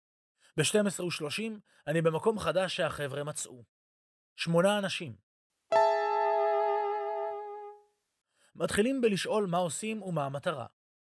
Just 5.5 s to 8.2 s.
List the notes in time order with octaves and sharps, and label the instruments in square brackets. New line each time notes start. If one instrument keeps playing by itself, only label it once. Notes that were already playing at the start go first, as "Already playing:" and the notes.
[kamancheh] G#4 [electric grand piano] E5 A5